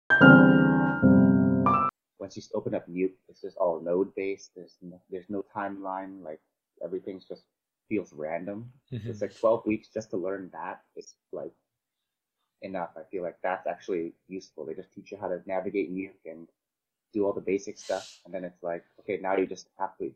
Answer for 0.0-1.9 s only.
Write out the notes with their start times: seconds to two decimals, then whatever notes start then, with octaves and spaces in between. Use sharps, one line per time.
0.10 G6
0.20 E2 D3 G3 C4 F6
1.02 G1 F2 C3 G3
1.66 D6
1.74 E6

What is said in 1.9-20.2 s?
once you open up Nuke, it's just all node based. There's no, there's no timeline. Like everything's just feels random. So it's like 12 weeks just to learn that. It's like enough. I feel like that's actually useful. They just teach you how to navigate Nuke and do all the basic stuff, and then it's like, okay, now you just have to